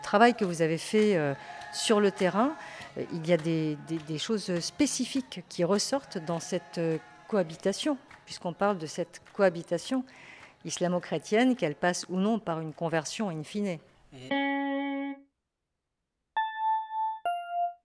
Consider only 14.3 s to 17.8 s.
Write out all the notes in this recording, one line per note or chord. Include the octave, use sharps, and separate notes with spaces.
C#4
A5
F5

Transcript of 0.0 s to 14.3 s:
travail que vous avez fait sur le terrain, il y a des, choses spécifiques qui ressortent dans cette euh, cohabitation, puisqu'on parle de cette cohabitation islamo-chrétienne, qu'elle passe ou non par une conversion in fine. Euh,